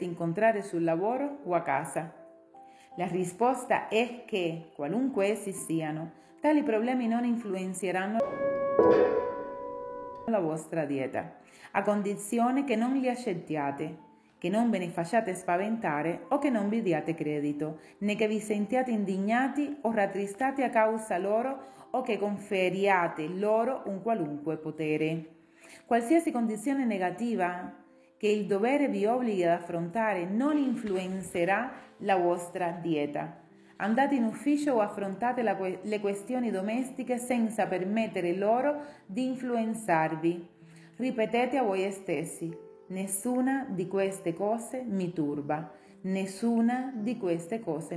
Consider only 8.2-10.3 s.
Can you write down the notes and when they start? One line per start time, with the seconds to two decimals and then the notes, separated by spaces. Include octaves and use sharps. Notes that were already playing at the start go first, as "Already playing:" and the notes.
Already playing: C#5
8.79 B4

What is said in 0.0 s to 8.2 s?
incontrare sul lavoro o a casa? La risposta è che, qualunque essi siano, tali problemi non influenzeranno